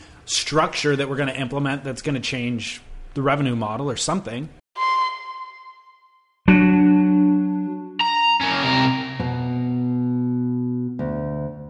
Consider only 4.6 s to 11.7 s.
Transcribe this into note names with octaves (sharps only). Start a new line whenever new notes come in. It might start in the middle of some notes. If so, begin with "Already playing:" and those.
C6
F#3 D4
A#5
A#3 C#4
C3 A#4
B2
D2